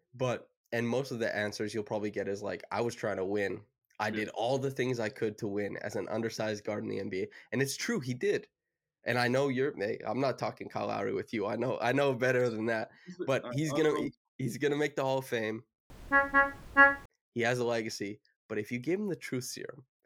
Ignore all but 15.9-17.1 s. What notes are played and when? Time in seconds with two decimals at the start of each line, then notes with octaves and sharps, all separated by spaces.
16.12 C#4
16.34 C#4
16.77 C#4